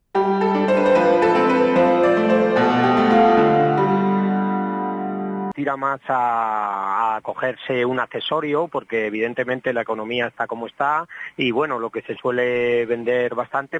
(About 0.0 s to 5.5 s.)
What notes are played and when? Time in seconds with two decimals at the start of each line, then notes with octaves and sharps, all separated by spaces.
0.15 G3 G4
0.41 A4
0.54 D4
0.68 C5
0.77 B4
0.86 C5
0.95 F3 B4
1.22 A4
1.35 C4
1.49 B4
1.76 F3 C5
2.03 D5
2.17 A3
2.30 C5
2.56 B2 A4
2.83 G4
2.97 A3
3.11 F4
3.37 D3 F4
3.77 G3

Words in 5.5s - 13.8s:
tira más a, a cogerse un accesorio porque evidentemente la economía está como está y bueno, lo que se suele vender bastante